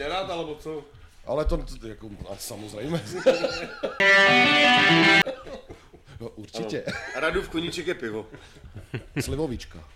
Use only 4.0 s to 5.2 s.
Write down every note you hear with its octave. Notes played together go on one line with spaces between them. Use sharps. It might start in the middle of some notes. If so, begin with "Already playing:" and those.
Already playing: G3
B3
D4
B3
G3
E3
G3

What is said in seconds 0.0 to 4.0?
nerad, alebo co? Ale to, to jako, samozřejmě.